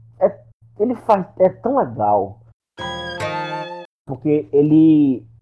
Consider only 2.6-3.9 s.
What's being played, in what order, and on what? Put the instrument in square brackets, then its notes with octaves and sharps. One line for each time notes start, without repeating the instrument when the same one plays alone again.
[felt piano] E1 G5 B5 [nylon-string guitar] F3 [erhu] G#6
[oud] D#3 D#4 [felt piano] D#5 D#6 [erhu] A5